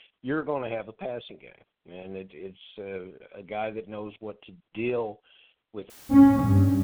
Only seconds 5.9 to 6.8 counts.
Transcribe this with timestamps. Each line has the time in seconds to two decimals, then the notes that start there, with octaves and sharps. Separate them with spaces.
6.11 C#4
6.43 G2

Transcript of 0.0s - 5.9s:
you're going to have a passing game. And it, it's uh, a guy that knows what to deal with